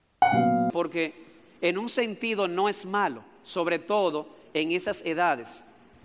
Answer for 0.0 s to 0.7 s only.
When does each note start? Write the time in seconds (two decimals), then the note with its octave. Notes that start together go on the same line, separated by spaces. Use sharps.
0.22 F#5
0.32 A#2 F#3 B3 F5